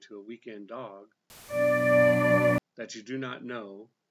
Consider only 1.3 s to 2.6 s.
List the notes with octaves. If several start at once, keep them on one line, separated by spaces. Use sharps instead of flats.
B2 F#3 B3 D4 D5